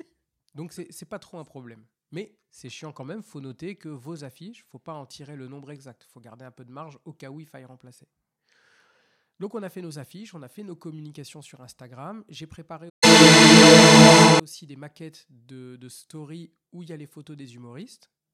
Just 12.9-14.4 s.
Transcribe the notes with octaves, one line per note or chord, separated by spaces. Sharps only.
D#3 E3 A3 B4 A5 C7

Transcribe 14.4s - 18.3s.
aussi des maquettes de, stories où il y a les photos des humoristes.